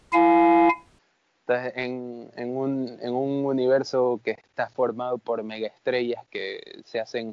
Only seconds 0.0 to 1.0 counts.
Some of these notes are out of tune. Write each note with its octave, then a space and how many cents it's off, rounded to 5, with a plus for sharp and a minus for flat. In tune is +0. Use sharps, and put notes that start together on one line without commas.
E4 +25 F5 -5 G#5 +25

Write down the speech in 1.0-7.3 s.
Entonces, en, en, un, en un universo que está formado por megaestrellas que se hacen